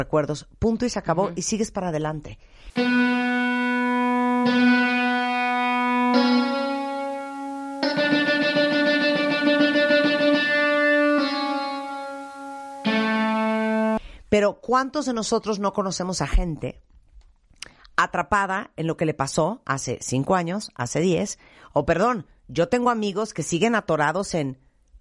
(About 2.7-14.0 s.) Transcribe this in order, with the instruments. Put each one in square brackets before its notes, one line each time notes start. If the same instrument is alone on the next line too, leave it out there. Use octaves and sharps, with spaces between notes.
[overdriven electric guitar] B3
B3
C#4
D4
D4
D4
D4
D4
D4
D4
D4
D4
D4
D4
D4
D4
D4
D4
D4
D4
D4
C#4
A3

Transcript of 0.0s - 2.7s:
recuerdos, punto y se acabó y sigues para adelante.